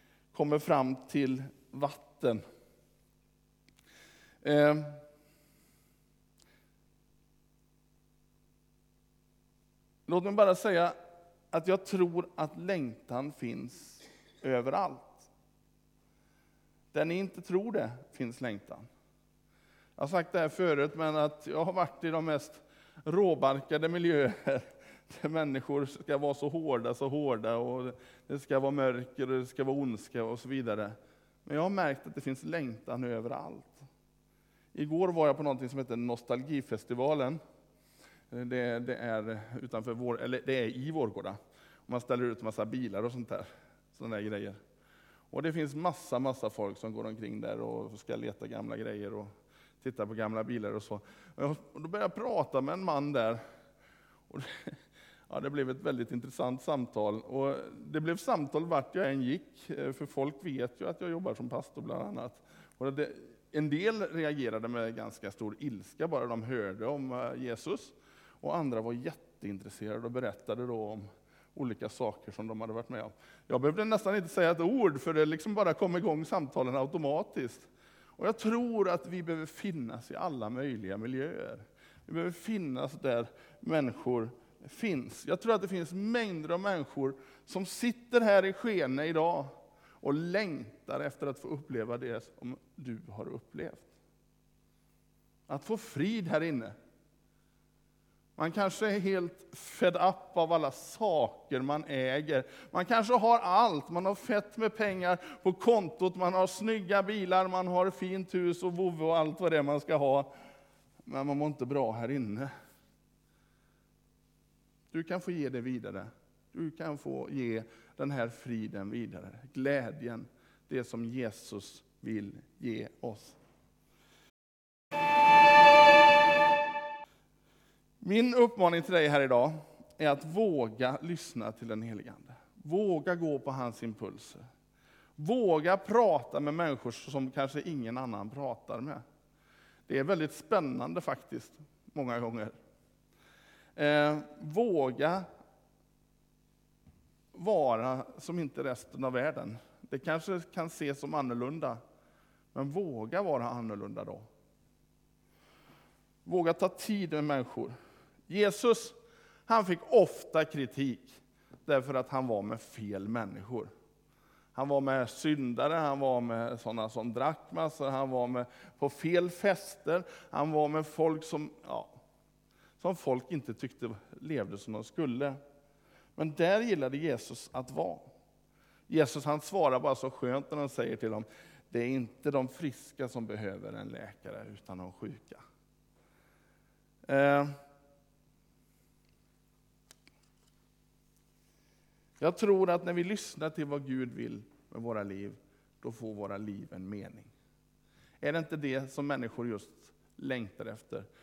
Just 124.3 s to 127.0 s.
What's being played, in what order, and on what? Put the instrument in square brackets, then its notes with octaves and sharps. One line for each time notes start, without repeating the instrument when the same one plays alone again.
[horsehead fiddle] D5 A5